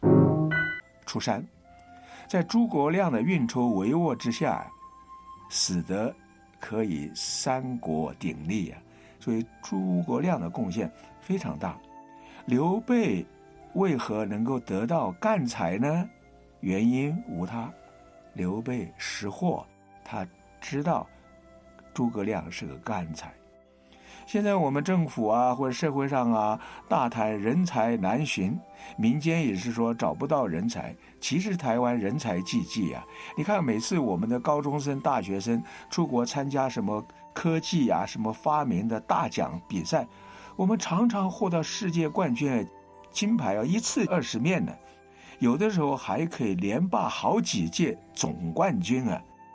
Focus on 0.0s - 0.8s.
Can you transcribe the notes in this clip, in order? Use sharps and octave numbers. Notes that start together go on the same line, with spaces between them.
G#2 C3 D#3 F#3 G3
D#3
F#6 B6